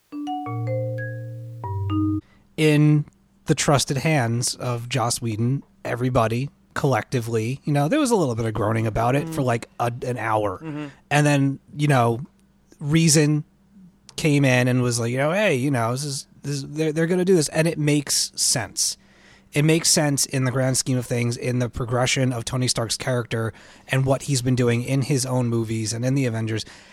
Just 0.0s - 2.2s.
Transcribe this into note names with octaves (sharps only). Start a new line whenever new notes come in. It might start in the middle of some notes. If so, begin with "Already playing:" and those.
D4
F#5
A#2
C5
G#6
G2
D#4